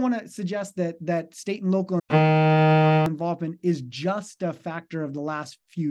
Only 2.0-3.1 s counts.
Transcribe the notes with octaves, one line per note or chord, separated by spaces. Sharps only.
D#3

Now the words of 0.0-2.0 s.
want to suggest that that state and local